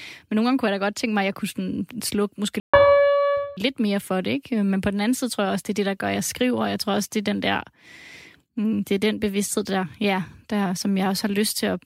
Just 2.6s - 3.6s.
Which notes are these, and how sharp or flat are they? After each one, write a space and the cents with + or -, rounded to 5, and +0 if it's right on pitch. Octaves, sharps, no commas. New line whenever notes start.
C#5 +40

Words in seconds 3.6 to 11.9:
lidt mere for det, ikke? Men på den anden side tror jeg også, det er det, der gør, at jeg skriver, og jeg tror også, det er den der, mm, det er den bevidsthed, der, ja, der, som jeg også har lyst til at,